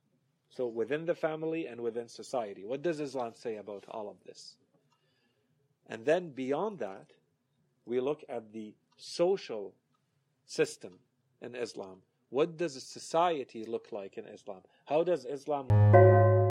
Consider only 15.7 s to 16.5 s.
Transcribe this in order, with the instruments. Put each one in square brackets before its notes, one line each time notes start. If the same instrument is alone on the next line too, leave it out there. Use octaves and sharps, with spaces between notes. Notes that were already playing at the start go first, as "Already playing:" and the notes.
Already playing: [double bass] G#2
[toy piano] F#4 C#5 F5